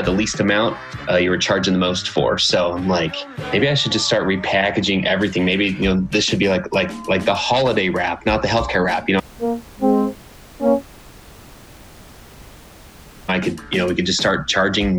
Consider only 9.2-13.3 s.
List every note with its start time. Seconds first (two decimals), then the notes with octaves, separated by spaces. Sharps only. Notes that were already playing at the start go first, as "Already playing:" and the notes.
9.41 A#3
9.81 G#3 C4
10.61 A#3 C#4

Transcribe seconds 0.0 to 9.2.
the least amount uh, you were charging the most for. So i'm like maybe i should just start repackaging everything. Maybe you know this should be like like like the holiday wrap not the healthcare wrap. You know